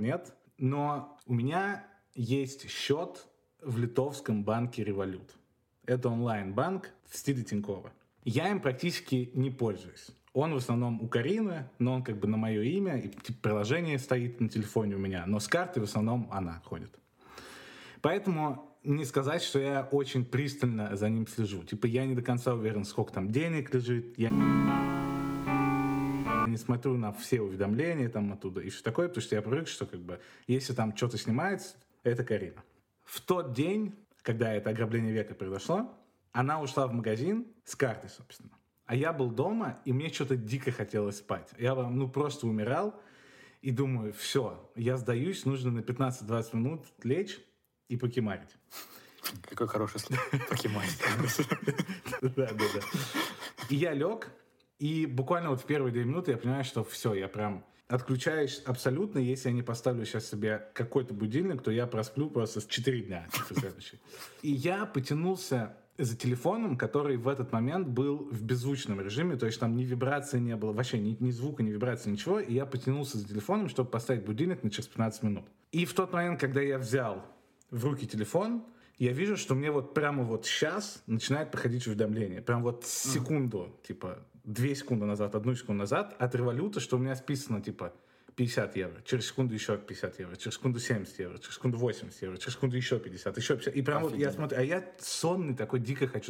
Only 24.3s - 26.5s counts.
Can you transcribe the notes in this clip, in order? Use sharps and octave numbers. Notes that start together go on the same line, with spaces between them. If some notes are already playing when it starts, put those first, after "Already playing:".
Already playing: C#2 C#3 F3 A3
E4
C#3 F3 C#4
C#3 G3 D4
A#2 A3 D4